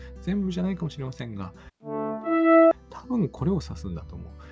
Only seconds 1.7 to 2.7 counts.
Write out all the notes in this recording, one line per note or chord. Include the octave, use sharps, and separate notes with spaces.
D2 D3 A3
E4 E5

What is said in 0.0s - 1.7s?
全部じゃないかもしれませんが、